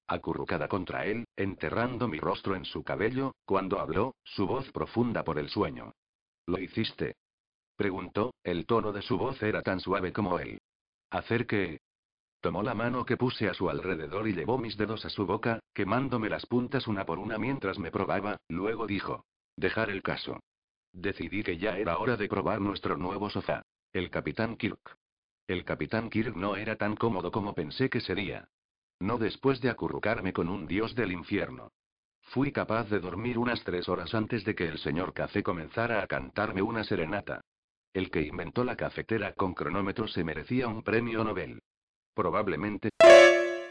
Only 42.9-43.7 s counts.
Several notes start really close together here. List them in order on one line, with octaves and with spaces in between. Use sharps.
E5 F4 D5 C#5